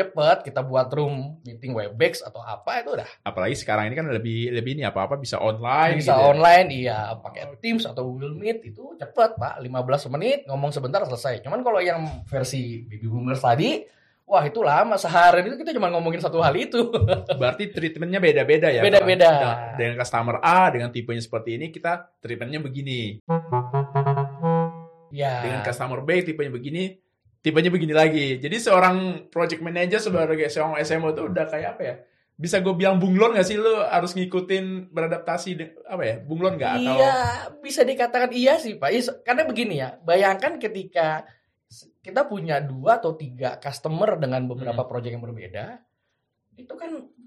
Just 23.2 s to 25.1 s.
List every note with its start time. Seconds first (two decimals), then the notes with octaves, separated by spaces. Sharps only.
23.29 E3
23.52 B2
23.73 C#3
23.95 C#3
24.06 C#3
24.17 C#3
24.39 E3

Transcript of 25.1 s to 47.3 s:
ya. Dengan customer B tipenya begini, tipenya begini lagi. Jadi seorang project manager sebagai seorang SMO itu udah kayak apa ya? Bisa gue bilang bunglon gak sih lu harus ngikutin beradaptasi de- apa ya? Bunglon gak atau Iya, bisa dikatakan iya sih Pak. Iya, Karena begini ya, bayangkan ketika kita punya dua atau tiga customer dengan beberapa Hmm. proyek yang berbeda, itu kan